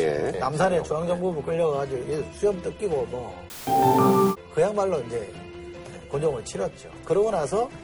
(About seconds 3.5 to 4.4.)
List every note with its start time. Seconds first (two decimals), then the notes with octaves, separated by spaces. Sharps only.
3.67 C3 G5
3.82 C3 A5
3.98 G3 D6
4.14 G3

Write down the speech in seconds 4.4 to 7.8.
그야말로 이제 고종을 치렀죠. 그러고 나서